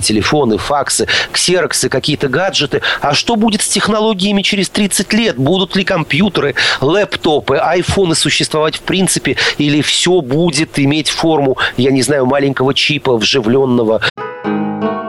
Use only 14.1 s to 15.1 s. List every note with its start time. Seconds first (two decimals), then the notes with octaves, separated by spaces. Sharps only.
14.17 G#4 A4 B4
14.44 G#2 D#3 G#3
14.81 A3 A#3 F#4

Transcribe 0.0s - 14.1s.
телефоны, факсы, ксероксы, какие-то гаджеты. А что будет с технологиями через 30 лет? Будут ли компьютеры, лэптопы, айфоны существовать в принципе? Или все будет иметь форму, я не знаю, маленького чипа, вживленного